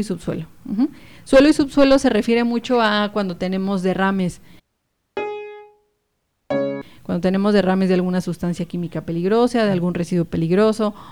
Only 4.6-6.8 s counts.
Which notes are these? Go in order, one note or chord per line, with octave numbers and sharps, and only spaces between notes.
G#4
C#3 G#3 C#4 C#5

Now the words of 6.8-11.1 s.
cuando tenemos derrames de alguna sustancia química peligrosa, de algún residuo peligroso